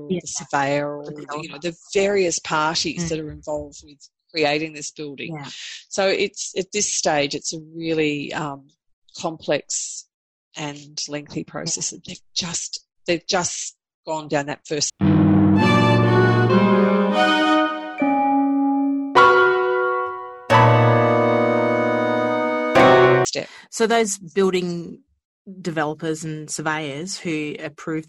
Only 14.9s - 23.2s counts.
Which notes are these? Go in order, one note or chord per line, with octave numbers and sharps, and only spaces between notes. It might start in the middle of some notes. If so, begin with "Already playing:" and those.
G2 D#3 E3
A#2 F#3 D5 A5
G#3 F#4
G3 G#3 C5
D#4 D#5 F#5
C#4 D5 D7
F#4 B4 B5 C#6 F6
A#2 B3 D#4 C#5 F#5 A5 B5
C3 E3 F#3 C4 F#4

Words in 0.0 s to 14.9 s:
or yeah. the surveyor or you know the various parties mm. that are involved with creating this building. Yeah. So it's at this stage it's a really um, complex and lengthy process. Yeah. They've just they've just gone down that first